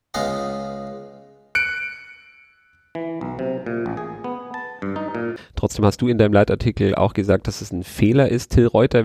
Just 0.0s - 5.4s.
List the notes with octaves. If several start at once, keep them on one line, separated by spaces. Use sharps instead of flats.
C#2 G#3 B3 F4 D#5
F#6 C#7 D7
E3
B1
C3
A#2
A1
G#4
B3
A5
G2
D#4
A#2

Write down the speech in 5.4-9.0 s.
Trotzdem hast du in deinem Leitartikel auch gesagt, dass es ein Fehler ist, Till Reuter